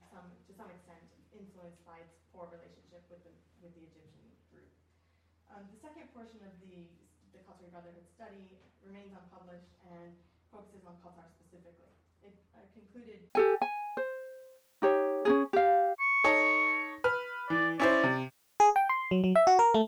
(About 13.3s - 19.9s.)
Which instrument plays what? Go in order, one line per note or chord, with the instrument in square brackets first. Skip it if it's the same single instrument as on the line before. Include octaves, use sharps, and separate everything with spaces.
[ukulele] G4 A4 G#5
G#5
C5
D#4 G4 C#5
C#4 D#4 G#4
G4 F5
[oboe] C#6
[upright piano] D#4 A4 C#5
B4 F6
[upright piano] E3 [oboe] D5
[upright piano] C#4 E4 C5 [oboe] D5
[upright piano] C3
[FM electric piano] G#4
G5
C6
F#3
F#3
E5
F#4
A#4
A3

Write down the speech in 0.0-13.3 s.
some to some extent, influenced by its poor relationship with the with the Egyptian group. Um, the second portion of the the Qatari Brotherhood study remains unpublished and focuses on Qatar specifically. It uh, concluded,